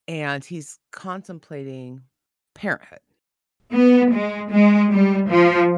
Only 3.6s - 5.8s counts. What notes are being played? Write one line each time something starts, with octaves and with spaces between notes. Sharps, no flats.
B3
G#3
G#3
G3
F3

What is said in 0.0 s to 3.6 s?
And he's contemplating parenthood.